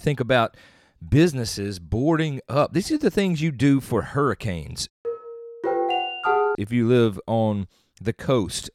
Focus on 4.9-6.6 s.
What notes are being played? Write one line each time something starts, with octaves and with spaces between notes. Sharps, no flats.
A#4
F4 G4 A4 B4 C5 G5
F#5 F7
G4 G#4 F#5 A5 D#6 F6